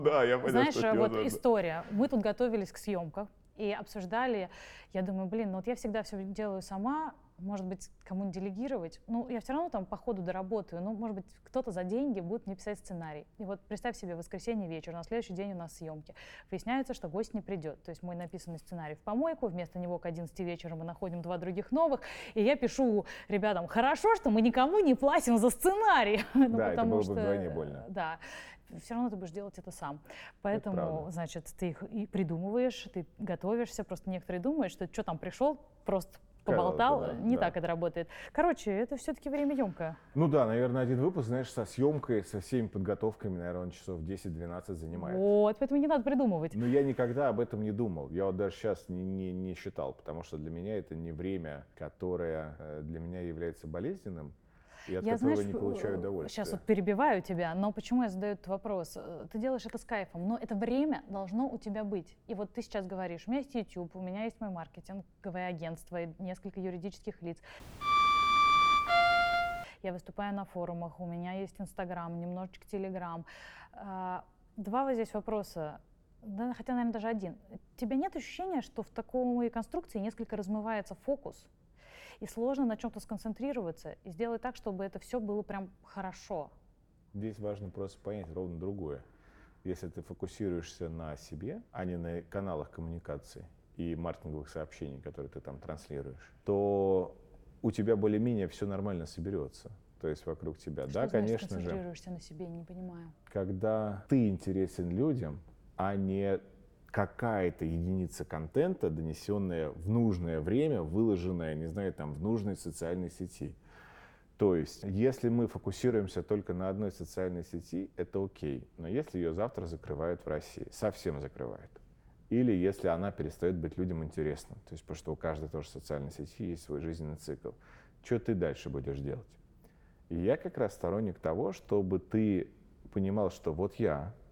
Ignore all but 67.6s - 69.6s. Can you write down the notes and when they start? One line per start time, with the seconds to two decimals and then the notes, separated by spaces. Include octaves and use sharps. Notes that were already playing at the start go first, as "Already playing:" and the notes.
67.84 D6
68.89 F5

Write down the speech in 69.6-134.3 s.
я выступаю на форумах, у меня есть Инстаграм, немножечко Телеграм. А, Два вот здесь вопроса. Да, хотя, наверное, даже один. У тебя нет ощущения, что в такой конструкции несколько размывается фокус, и сложно на чем-то сконцентрироваться и сделать так, чтобы это все было прям хорошо? Здесь важно просто понять ровно другое. Если ты фокусируешься на себе, а не на каналах коммуникации и маркетинговых сообщений, которые ты там транслируешь, то у тебя более-менее все нормально соберется. То есть вокруг тебя. Что да, значит, конечно же. концентрируешься на себе, не понимаю. Когда ты интересен людям, а не какая-то единица контента, донесенная в нужное время, выложенная, не знаю, там, в нужной социальной сети. То есть, если мы фокусируемся только на одной социальной сети, это окей. Но если ее завтра закрывают в России, совсем закрывают, или если она перестает быть людям интересна, то есть потому что у каждой тоже социальной сети есть свой жизненный цикл, что ты дальше будешь делать? И я как раз сторонник того, чтобы ты понимал, что вот я,